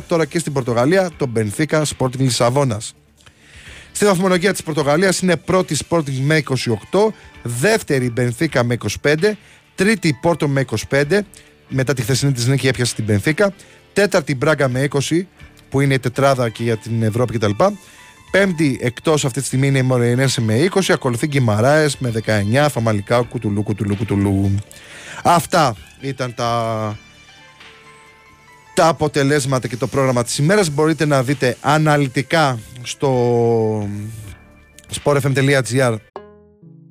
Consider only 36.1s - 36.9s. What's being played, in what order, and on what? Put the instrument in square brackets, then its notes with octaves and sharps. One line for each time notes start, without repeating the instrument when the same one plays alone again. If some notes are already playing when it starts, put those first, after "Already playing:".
[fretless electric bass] E2 [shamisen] G#3
[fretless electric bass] C#3 E3